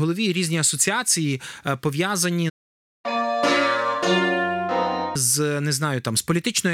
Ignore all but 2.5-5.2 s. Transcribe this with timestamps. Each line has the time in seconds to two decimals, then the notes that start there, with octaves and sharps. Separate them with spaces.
3.05 A#3 D5 D#7
3.43 A#2 C#4
4.02 F#2 F#3 F4
4.69 F#2 B3 C4 D#4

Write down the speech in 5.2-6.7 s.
з не знаю, там з політичною